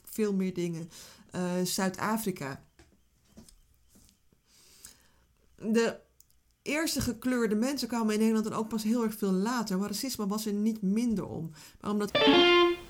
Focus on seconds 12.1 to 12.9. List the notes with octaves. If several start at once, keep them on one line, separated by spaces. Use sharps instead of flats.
D5
A4
C#4
F4